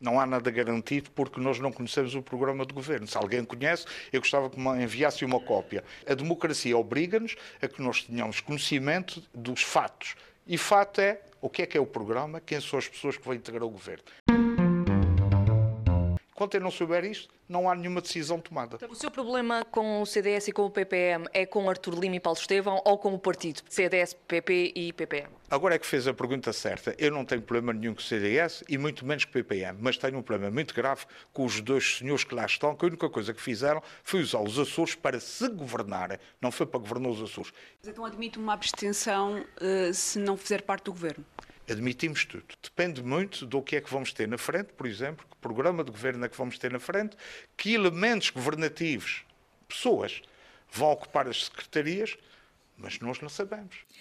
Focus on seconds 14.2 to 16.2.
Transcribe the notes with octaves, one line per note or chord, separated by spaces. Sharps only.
A#3
F3
G2
F2
G2
G2
A2
F2